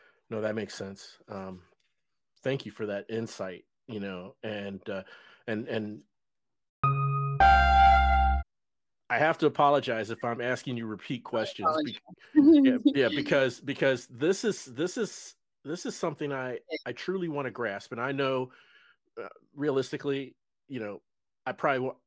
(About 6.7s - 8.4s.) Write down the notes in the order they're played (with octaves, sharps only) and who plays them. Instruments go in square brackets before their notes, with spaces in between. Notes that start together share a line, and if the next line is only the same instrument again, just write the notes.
[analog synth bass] C#3 [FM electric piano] D#6
[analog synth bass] C2 [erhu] F5 [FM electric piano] G5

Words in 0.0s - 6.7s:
No, that makes sense. Um, thank you for that insight, you know, and, uh, and, and,